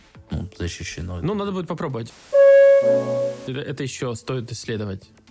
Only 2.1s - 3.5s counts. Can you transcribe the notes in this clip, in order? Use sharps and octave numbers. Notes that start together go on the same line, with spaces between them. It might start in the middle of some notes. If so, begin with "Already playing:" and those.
C#5
B2 A3 C#4 C#5